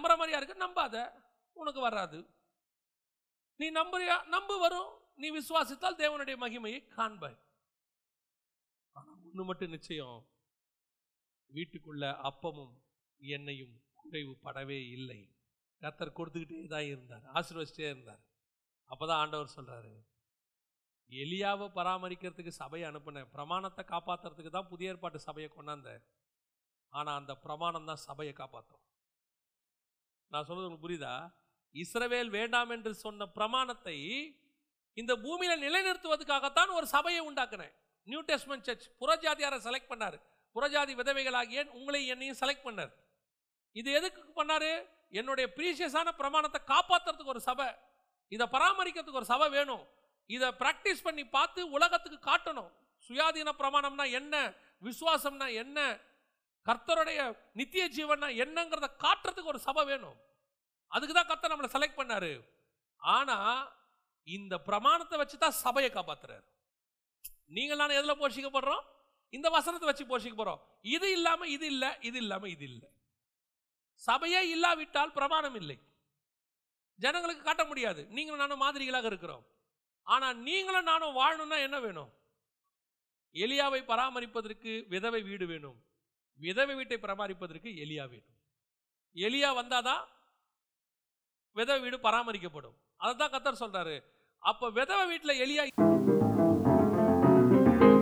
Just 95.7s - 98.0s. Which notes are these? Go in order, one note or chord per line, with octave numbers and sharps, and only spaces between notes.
G#2 E3
C3
D#3 G3
A1
G#2 E3
G1
F2 C#3 F#3 A3
G#2
F3 A3
F2
C#3 F#3 A3
B2
G3 C4
D#2
D#3 G#3 C4